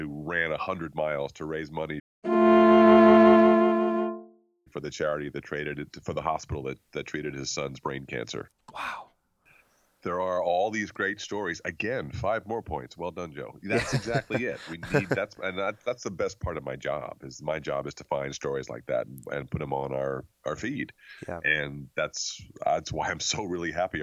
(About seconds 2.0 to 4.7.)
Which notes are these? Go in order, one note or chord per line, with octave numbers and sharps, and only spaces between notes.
A3 F4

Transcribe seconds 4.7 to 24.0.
for the charity that traded it for the hospital that that treated his son's brain cancer. Wow there are all these great stories. Again, five more points. Well done, Joe. That's exactly it. We need that's and that, that's the best part of my job. Is my job is to find stories like that and, and put them on our our feed. Yeah. And that's that's why I'm so really happy